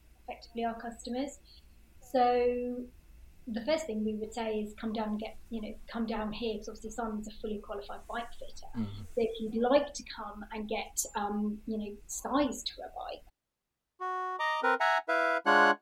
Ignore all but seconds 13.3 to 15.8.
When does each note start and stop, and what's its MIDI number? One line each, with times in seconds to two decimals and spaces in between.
14.00 14.36 66
14.39 14.60 75
14.39 14.60 82
14.39 14.60 86
14.63 14.74 60
14.63 14.74 70
14.63 14.74 71
14.80 14.98 76
14.80 14.98 78
14.80 14.98 80
14.80 14.98 82
15.08 15.37 64
15.08 15.37 71
15.08 15.37 76
15.08 15.37 77
15.46 15.71 56
15.46 15.71 62
15.46 15.71 65
15.46 15.71 73
15.46 15.71 78
15.46 15.71 90